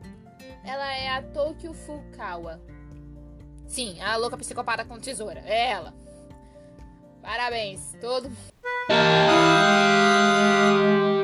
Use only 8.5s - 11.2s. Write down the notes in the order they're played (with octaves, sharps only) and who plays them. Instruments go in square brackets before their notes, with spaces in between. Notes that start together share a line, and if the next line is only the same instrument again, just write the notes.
[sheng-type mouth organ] B4
[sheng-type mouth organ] A#3 A5 [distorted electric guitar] G4 D#5
[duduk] E4 [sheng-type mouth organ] F5 D#6 F#6
[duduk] G#3